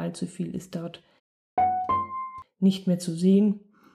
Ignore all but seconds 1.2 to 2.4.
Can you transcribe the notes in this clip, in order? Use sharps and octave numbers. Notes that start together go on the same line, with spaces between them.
F#5
C6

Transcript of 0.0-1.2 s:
allzu viel ist dort